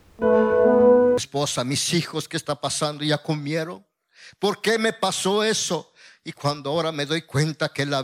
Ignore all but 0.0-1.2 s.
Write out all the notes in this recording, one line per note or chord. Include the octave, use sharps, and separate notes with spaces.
A3 B4
B4
B3
B4